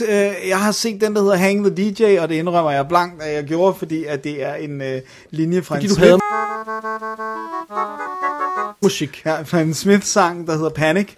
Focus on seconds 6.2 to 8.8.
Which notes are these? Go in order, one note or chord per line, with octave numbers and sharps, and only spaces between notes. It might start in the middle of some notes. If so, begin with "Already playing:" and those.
Already playing: G#4
A3
A3
A3
A3
A3
A3
E4
F#4
G#3
F#4 A4
D4
G#4 B4
F#4
D4 C#5 E5
F#4 A4 C#5
G#3 G#4 B4